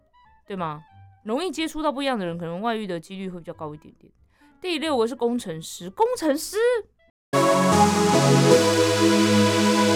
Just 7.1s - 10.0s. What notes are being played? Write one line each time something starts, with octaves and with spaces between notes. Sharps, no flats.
C#3 F#3 E4 C#5
F#2 E3 G#3 G#4
C#3 F#3 B3 E4
G#2 G#3 E4 B4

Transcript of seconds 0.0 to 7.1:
对吗？容易接触到不一样的人，可能外遇的几率会比较高一点点。第六个是工程师，工程师，